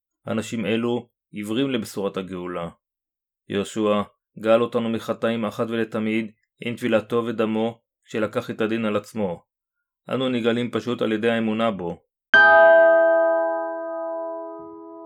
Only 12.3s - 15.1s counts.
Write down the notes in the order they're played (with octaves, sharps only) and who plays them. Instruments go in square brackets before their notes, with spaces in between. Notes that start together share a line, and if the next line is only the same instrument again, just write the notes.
[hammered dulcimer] E4 G#4 [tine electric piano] G6